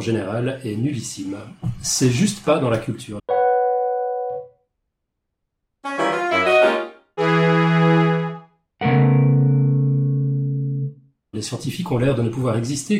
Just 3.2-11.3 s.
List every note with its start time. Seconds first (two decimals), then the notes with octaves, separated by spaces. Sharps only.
3.29 B4 C#5 F#5
5.84 C#4
5.97 D#3 E3 G3 C#4 E4 F4
6.12 F4
6.31 F#2 E4
6.45 F#4 D#5
6.62 G#3 A#3 C#4 D#4 F4 G4
7.17 E3 G#4
8.81 C#3 A3 B3 A#4 F#5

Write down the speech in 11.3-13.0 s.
Les scientifiques ont l'air de ne pouvoir exister